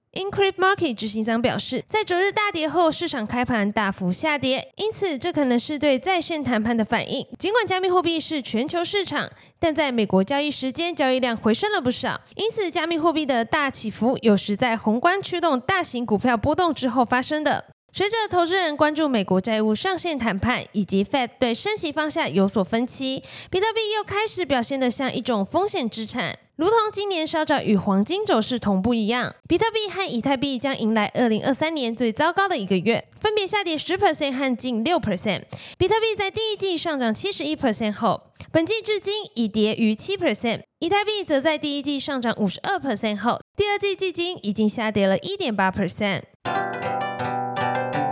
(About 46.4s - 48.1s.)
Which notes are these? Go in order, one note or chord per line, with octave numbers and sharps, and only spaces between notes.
B2 G3 F4
G4
B4
B2 G3 C5
D5
B2
G3
B2 G3 D5
C5
D3 G3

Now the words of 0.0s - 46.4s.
Increase Market 执行长表示，在昨日大跌后，市场开盘大幅下跌，因此这可能是对在线谈判的反应。尽管加密货币是全球市场，但在美国交易时间交易量回升了不少，因此加密货币的大起伏有时在宏观驱动大型股票波动之后发生的。随着投资人关注美国债务上限谈判以及 Fed 对升息方向有所分歧，比特币又开始表现得像一种风险资产。如同今年稍早与黄金走势同步一样，比特币和以太币将迎来二零二三年最糟糕的一个月，分别下跌十 percent 和近六 percent。比特币在第一季上涨七十一 percent 后，本季至今已跌逾七 percent；以太币则在第一季上涨五十二 percent 后，第二季至今已经下跌了一点八 percent。